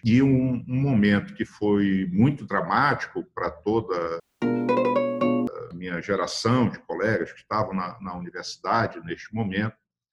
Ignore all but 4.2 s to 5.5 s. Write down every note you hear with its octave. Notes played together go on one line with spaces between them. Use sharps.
B2 G#3 B3 D4 F4 A#4
B4
C5
B4
C#5
B2 G#3 B3 D4 F4 C#5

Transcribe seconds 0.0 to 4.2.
E um, um momento que foi muito dramático para toda